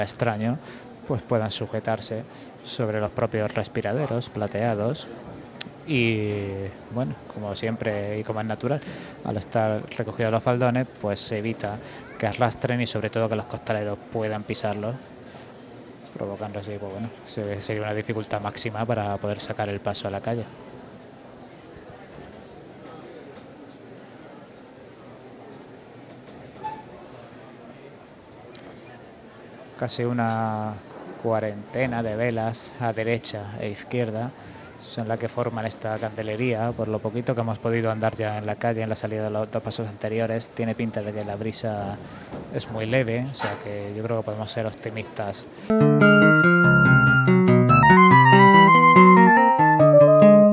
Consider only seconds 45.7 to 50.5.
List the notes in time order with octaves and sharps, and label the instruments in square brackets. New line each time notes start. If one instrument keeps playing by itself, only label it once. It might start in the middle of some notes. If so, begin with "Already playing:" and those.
Already playing: [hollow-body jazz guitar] A3
D3
[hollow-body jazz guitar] G#3 [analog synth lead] F6
[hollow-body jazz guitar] D#3
F3
C#2
C3
C3
F#3
B2
[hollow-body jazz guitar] D2 [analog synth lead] E6
[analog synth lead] A#5
[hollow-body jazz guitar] F#3
[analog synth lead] C6
[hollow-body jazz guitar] C3 [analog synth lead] B5
[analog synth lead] A#5
[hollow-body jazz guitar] G3
[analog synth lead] B5
[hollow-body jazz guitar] E3 [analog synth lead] B5
[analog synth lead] C6
[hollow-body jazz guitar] B3
[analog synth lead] C6
[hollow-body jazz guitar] F#3 [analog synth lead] C6
[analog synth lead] C6
[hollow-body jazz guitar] A#3 [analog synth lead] A#5
[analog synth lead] A5
[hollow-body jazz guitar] C4 [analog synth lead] A#5
[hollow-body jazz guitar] D#3 [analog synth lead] A5
[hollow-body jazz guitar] D3 [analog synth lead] D#5
[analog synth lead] D5
[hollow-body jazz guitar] D3
[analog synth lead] D#5
[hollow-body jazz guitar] G#3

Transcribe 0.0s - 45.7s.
extraño, pues puedan sujetarse sobre los propios respiraderos plateados y bueno, como siempre y como es natural, al estar recogidos los faldones, pues se evita que arrastren y sobre todo que los costaleros puedan pisarlos, provocando así, pues bueno, sería una dificultad máxima para poder sacar el paso a la calle. Casi una cuarentena de velas a derecha e izquierda son las que forman esta candelería. Por lo poquito que hemos podido andar ya en la calle en la salida de los dos pasos anteriores, tiene pinta de que la brisa es muy leve, o sea que yo creo que podemos ser optimistas